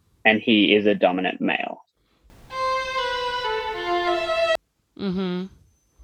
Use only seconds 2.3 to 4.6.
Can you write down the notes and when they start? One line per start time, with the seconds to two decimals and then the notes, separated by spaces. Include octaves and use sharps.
2.52 C5
2.98 B4
3.44 A4
3.75 F4
4.07 E5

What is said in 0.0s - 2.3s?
and he is a dominant male.